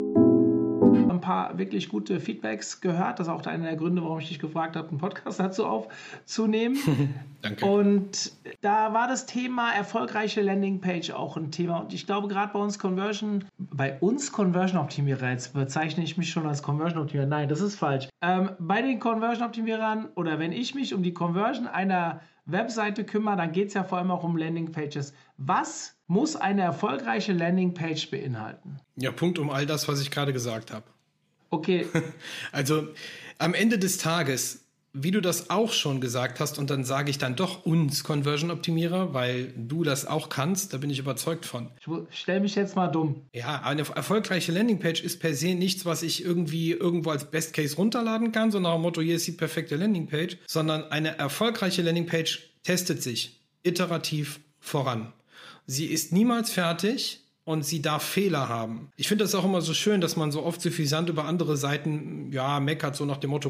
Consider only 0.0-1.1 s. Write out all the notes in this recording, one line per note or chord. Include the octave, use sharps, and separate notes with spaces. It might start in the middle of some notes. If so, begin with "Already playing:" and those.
Already playing: G#3 C4 E4
B2 G#3 C4 E4
A#2 G3 B3 D4 G4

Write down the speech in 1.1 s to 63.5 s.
ein paar wirklich gute Feedbacks gehört. Das ist auch einer der Gründe, warum ich dich gefragt habe, einen Podcast dazu aufzunehmen. Danke. Und da war das Thema erfolgreiche Landingpage auch ein Thema. Und ich glaube, gerade bei uns Conversion, bei uns Conversion-Optimierer, jetzt bezeichne ich mich schon als Conversion-Optimierer. Nein, das ist falsch. Ähm, bei den Conversion-Optimierern oder wenn ich mich um die Conversion einer Webseite kümmere, dann geht es ja vor allem auch um Landingpages. Was muss eine erfolgreiche Landingpage beinhalten? Ja, Punkt um all das, was ich gerade gesagt habe. Okay. Also am Ende des Tages wie du das auch schon gesagt hast, und dann sage ich dann doch uns Conversion-Optimierer, weil du das auch kannst, da bin ich überzeugt von. Ich stell mich jetzt mal dumm. Ja, eine erfolgreiche Landingpage ist per se nichts, was ich irgendwie irgendwo als Best Case runterladen kann, so nach dem Motto, hier ist die perfekte Landingpage, sondern eine erfolgreiche Landingpage testet sich iterativ voran. Sie ist niemals fertig, und sie darf Fehler haben. Ich finde das auch immer so schön, dass man so oft suffisant über andere Seiten, ja, meckert, so nach dem Motto,